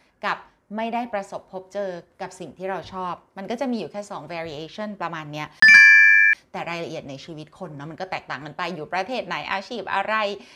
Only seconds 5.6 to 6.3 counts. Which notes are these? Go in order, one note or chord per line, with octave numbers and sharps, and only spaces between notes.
A6
D7
G#6